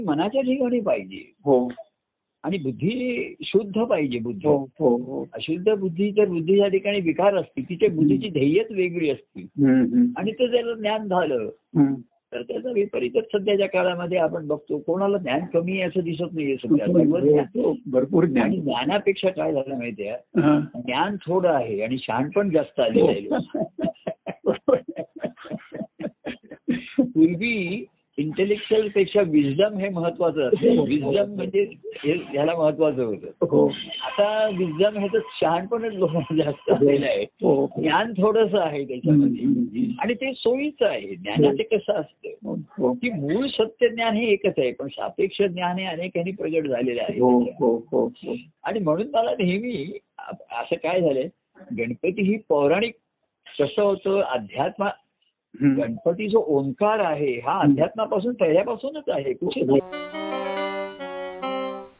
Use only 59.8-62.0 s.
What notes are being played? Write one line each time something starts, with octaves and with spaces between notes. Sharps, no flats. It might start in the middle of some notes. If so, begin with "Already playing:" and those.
Already playing: F#3
D4
G3 D#4
C4
C#4
D4
F#3 C#4
G3 C4